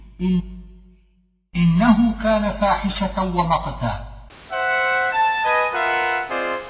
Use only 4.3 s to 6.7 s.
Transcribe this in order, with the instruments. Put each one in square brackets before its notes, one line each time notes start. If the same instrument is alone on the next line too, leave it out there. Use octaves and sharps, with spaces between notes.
[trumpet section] C5 E5 F#5
A5
B4 D#5 G#5
F4 A#4 B4 E5 F#5
C4 F4 G#4 C5 D5 D#5